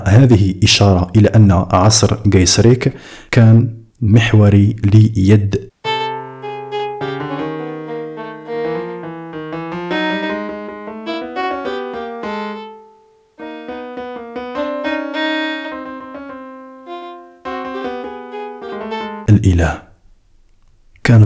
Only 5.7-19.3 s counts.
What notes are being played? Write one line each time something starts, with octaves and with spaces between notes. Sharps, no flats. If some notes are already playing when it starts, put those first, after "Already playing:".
C3 A4
G#4
G#4
C#3 G4
D3
C#4
D#3
B3
A#3
A3
A#3
D#3
E3
F3
E3
D#3
E3
F3
F#3 D#4
G3
G#3
G#3
G#3
A3
A#3 E4
B3
C#4 F#4
C#4
B3 G4
A#3 G4
G#3 A4
A#3 D#4
B3
B3
A#3
B3
C4 D4
C#4 D#4
D#4
C4
C4
C4
C#4
C4
F4
C4 F#4
C4
G4
B3
B3 G#4
G#4
A#3 G4
G#3
A3
A4
G#3